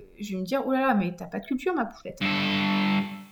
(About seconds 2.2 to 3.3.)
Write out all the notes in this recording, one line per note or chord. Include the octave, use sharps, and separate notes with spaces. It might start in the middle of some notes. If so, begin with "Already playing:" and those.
G2 A4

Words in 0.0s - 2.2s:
je vais me dire, oh là là, mais t'as pas de culture, ma pouflette.